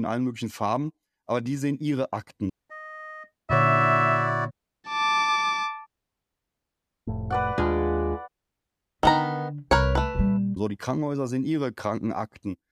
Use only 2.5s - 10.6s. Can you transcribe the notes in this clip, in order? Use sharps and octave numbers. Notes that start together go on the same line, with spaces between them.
D#5
A#2 D3 E4 F#4 C#5 D5 E5
A5 D6
F1 A2
B4 D5 F#5
D#2 G#3 D4 F4 G#4
D3 D#3 B3 A#5
C2 A#4 B4 C#5
A3 B4
A#2 G3